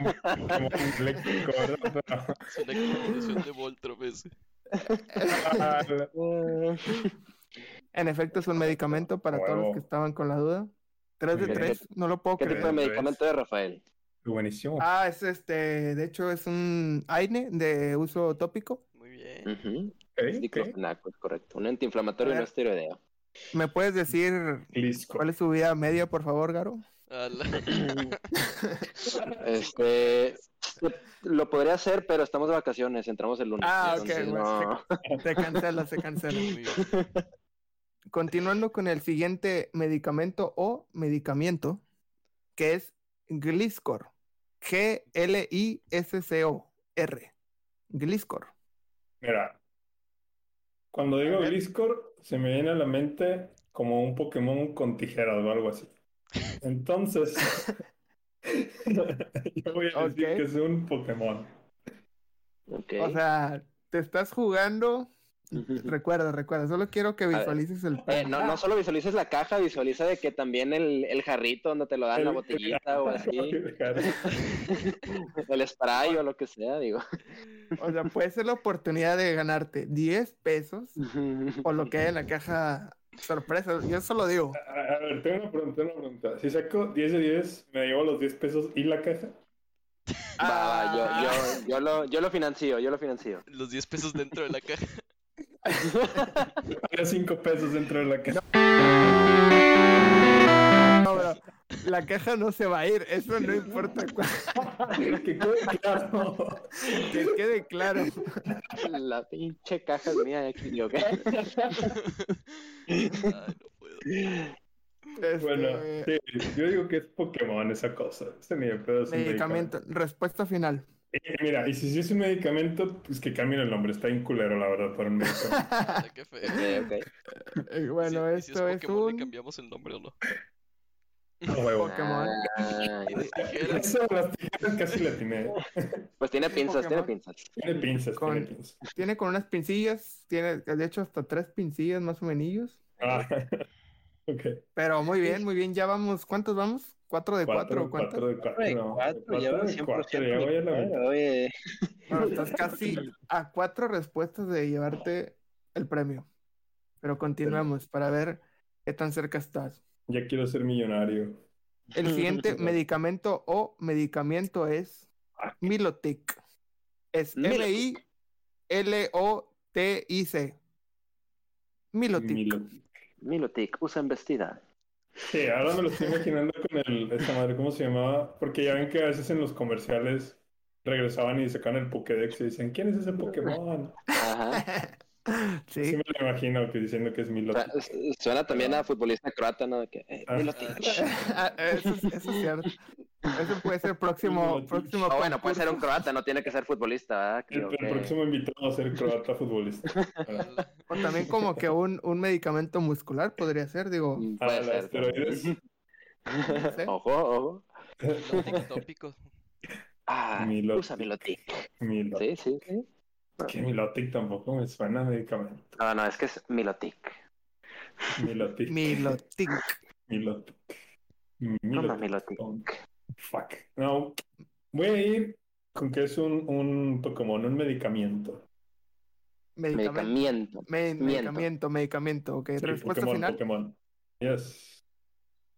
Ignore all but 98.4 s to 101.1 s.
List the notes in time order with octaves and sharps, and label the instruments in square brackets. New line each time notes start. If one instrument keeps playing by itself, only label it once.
[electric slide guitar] A3 [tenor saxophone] G4
[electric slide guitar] C#3
F#2
F#3
[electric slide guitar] D4 [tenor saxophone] F#4
[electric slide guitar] G3
A2
B3
[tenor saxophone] F#4
[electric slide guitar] B2 [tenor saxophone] E4
[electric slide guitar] G3